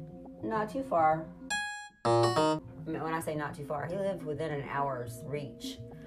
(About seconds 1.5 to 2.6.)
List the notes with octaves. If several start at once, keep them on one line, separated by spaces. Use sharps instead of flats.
G#5
A#2
F#4
D#3